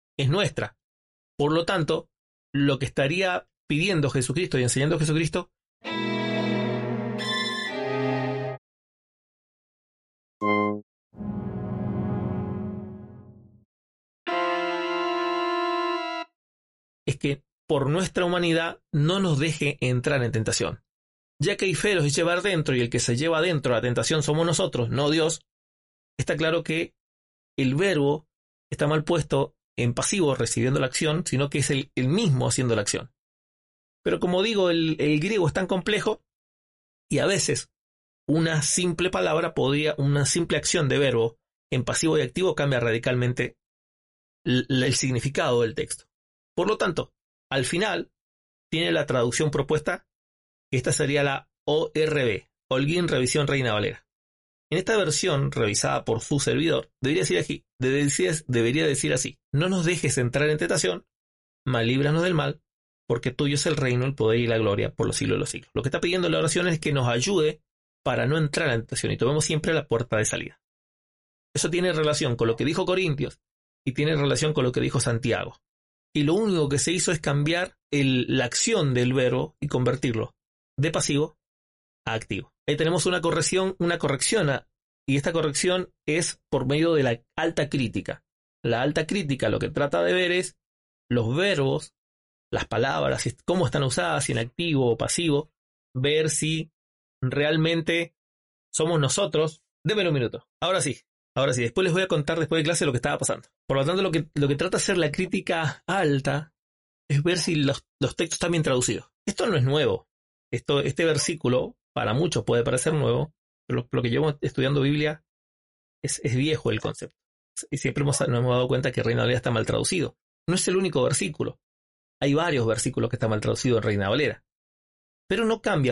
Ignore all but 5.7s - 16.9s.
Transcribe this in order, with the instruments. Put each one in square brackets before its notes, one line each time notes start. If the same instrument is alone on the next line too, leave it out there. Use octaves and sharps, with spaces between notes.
[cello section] B2 G#3 A#3 [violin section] E4
[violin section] C6 A6 B6
[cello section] C3 G#4 D#5 [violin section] D4 G4
[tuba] G#2 [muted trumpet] C6
[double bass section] F#1 C2 G#2 B2 F#3 G#3
[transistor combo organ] E4 F5 B5 [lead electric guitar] F4 C5